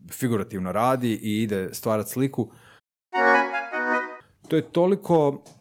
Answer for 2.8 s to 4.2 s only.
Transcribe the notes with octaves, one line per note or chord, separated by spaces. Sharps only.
A#3 C#4 F#4 F#5 A#5
C#6
G#5 B5
F5 G#5
B3 D#4 F#4 D#5 F#5
B4 D#5